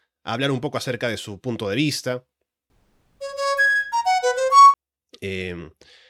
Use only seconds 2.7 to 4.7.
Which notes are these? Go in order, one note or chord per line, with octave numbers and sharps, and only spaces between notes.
C#5
C#5
G#6
A#5
F#5
B4
C5
C#6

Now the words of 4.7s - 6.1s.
Eh,